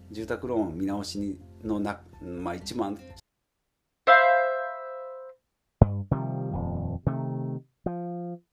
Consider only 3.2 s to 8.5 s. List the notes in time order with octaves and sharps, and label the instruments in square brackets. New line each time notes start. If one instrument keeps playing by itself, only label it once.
[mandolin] C5 E5 F5 B5
[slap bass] G2
C3 D#3 F3 G3
D#1 F2
C3 D#3 A3
F3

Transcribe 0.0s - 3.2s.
住宅ローン見直しのな、まあ、一番